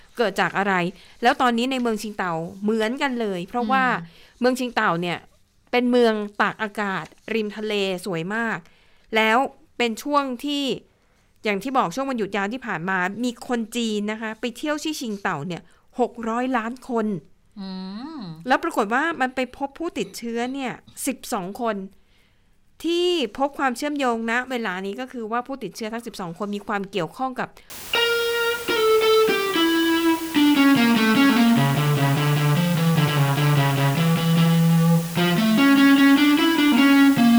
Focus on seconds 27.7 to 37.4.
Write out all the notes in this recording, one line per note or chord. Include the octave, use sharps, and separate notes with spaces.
A#4
A#4
A4
A4
G4
E4
D4
C#4
A#3
A3
C#4
A3
A#3
C#3
D3
C#3
D3
D3
F3
E3
D3
D3
C#3
D3
C#3
C#3
E3
E3
E3
F3
A3
C#4
C#4
C#4
D4
E4
D4
A#3
C#4
A#3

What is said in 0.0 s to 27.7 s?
เกิดจากอะไรแล้วตอนนี้ในเมืองชิงเต่าเหมือนกันเลย เพราะว่าเมืองชิงเต่าเนี่ยเป็นเมืองตากอากาศ ริมทะเลสวยมากแล้วเป็นช่วงที่อย่างที่บอกช่วงวันหยุดยาวที่ผ่านมา มีคนจีนนะคะ ไปเที่ยวที่ชิงเต่าเนี่ยหกร้อยล้านคนแล้วปรากฏว่ามันไปพบผู้ติดเชื้อเนี่ยสิบสองคน ที่พบความเชื่อมโยงนะ เวลานี้ก็คือว่าผู้ติดเชื้อทั้ง12คนมีความเกี่ยวข้องกับ